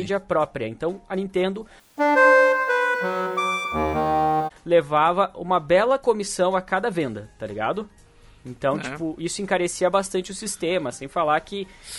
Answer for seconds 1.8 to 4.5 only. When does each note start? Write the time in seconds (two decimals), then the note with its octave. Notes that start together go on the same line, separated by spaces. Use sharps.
1.99 D4
2.15 C5
2.69 B4
3.02 F#3
3.37 D6
3.73 D#2
3.94 D#3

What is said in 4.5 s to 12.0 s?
levava uma bela comissão a cada venda, tá ligado? Então, É. tipo, isso encarecia bastante o sistema, sem falar que